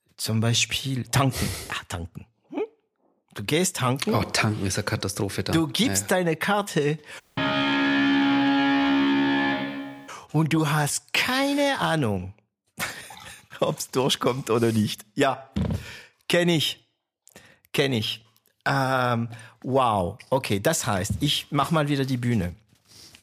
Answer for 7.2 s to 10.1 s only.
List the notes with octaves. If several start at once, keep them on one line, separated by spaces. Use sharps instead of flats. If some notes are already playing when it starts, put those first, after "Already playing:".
C#4 D#5